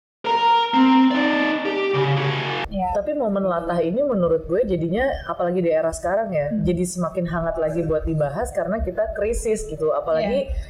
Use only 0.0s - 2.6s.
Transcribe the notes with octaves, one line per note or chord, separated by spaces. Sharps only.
A#4 A#5
C4
D#4 D5
G4
C#3
F#4 G#4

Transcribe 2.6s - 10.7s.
ya Tapi momen latah ini menurut gue jadinya apalagi di era sekarang ya, jadi semakin hangat lagi buat dibahas karena kita krisis gitu. Apalagi